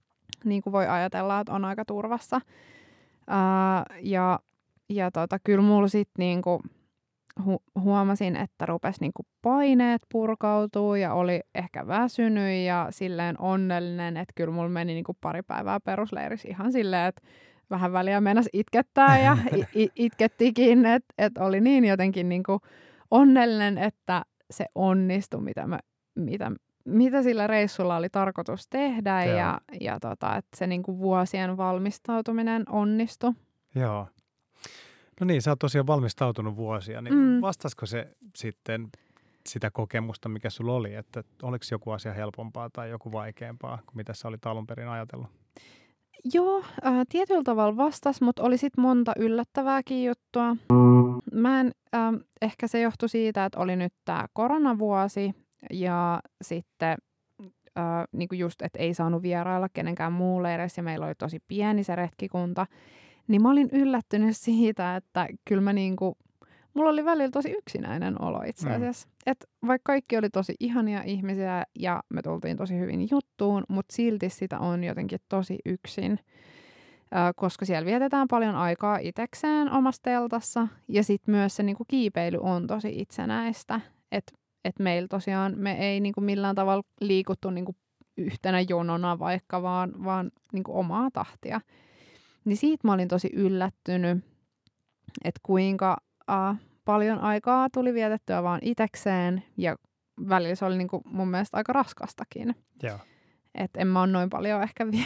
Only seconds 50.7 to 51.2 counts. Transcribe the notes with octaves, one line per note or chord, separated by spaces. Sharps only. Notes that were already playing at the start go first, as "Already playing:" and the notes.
Already playing: B2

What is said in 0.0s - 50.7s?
niin kuin voi ajatella, että on aika turvassa. Ää, ja ja tota, kyllä mulla sitten niinku hu- huomasin, että rupesi niinku paineet purkautuu ja oli ehkä väsynyt ja silleen onnellinen, että kyllä mulla meni niinku pari päivää perusleirissä ihan silleen, että vähän väliä mennä itkettää ja it- itkettikin, että et oli niin jotenkin niinku onnellinen, että se onnistui, mitä, mä, mitä, mitä sillä reissulla oli tarkoitus tehdä Joo. ja, ja tota, että se niinku vuosien valmistautuminen onnistui. Joo. No niin, sä oot tosiaan valmistautunut vuosia, niin mm. vastasko se sitten sitä kokemusta, mikä sulla oli, että oliko joku asia helpompaa tai joku vaikeampaa kuin mitä sä olit alun perin ajatellut? Joo, äh, tietyllä tavalla vastas, mutta oli sitten monta yllättävääkin juttua.